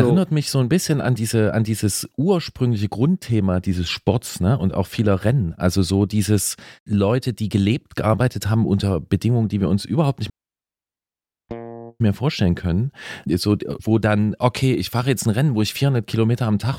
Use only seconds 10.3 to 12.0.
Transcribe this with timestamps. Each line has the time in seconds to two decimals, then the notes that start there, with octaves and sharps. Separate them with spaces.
11.51 A#2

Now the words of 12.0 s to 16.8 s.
mehr vorstellen können. So, wo dann, okay, ich fahre jetzt ein Rennen, wo ich 400 Kilometer am Tag